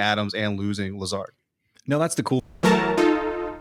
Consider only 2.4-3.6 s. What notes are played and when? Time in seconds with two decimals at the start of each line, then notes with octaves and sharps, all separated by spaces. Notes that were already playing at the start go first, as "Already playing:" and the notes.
2.63 E3 F#3 A3 A#4 A5 A#5
2.97 D#4 F4 A4